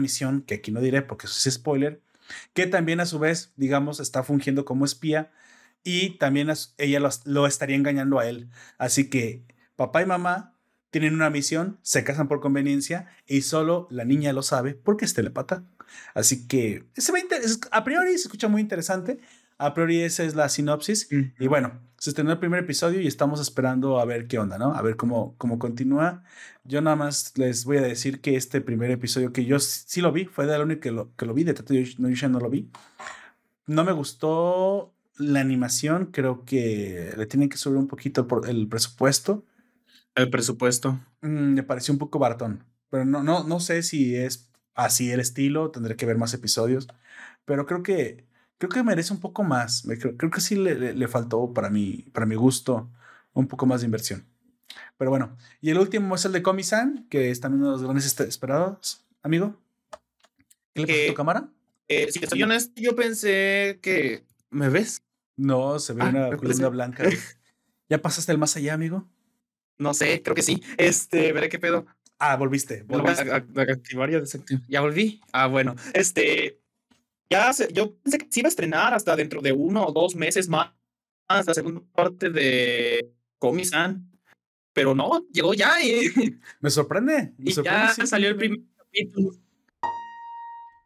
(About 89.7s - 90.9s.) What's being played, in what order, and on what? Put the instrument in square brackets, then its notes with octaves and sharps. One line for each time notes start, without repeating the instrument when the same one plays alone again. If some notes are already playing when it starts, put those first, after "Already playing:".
[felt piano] A#5